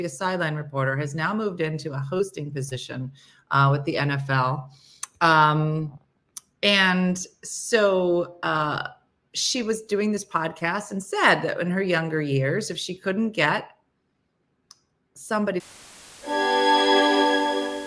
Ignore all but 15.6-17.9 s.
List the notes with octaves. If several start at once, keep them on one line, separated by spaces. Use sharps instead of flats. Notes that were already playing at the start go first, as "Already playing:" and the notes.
B3 D4 G4 G#6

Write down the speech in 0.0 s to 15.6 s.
a sideline reporter has now moved into a hosting position uh, with the NFL. Um, and so uh, she was doing this podcast and said that in her younger years, if she couldn't get somebody